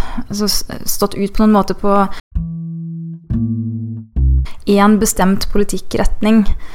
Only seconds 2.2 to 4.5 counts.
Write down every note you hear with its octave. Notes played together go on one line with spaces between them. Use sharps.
E3
A2 A#3
C2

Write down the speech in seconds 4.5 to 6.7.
én bestemt politikkretning.